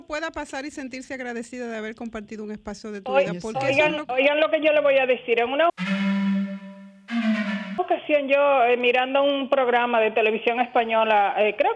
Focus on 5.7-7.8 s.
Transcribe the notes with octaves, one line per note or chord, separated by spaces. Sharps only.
F#3
G3
A#3
A3
G#3
G3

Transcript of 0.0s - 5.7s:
pueda pasar y sentirse agradecida de haber compartido un espacio de tu Oigan, vida. Porque oigan, lo- oigan lo que yo le voy a decir. En una